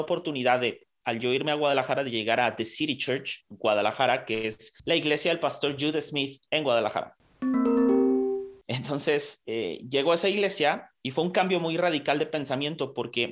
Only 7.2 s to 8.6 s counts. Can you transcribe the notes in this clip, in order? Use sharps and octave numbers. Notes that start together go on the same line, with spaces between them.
C4
A#3
A#4
C4
G4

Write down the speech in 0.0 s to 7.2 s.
oportunidad de al yo irme a Guadalajara de llegar a The City Church, Guadalajara, que es la iglesia del pastor Jude Smith en Guadalajara.